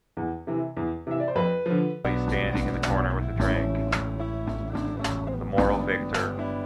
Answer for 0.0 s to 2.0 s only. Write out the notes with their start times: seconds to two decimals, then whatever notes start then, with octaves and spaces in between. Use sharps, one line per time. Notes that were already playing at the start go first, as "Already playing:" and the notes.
0.17 E2
0.47 C3 E3
0.77 E2
1.07 C3 E3 E5
1.20 D5
1.28 C5
1.35 F2 B4
1.66 D3 F3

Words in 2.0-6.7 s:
you standing in the corner with a drink. The moral victor,